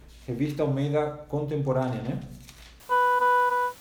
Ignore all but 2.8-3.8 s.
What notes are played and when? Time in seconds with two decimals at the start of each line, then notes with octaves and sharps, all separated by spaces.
2.91 B4
3.21 B4
3.51 B4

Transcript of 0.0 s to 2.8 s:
revista Almeida contemporânea, né?